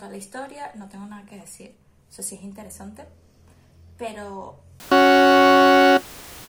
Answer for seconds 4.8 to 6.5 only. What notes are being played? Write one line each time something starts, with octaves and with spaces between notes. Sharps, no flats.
C#4 F#4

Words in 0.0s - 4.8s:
a la historia no tengo nada que decir, eso sí es interesante, pero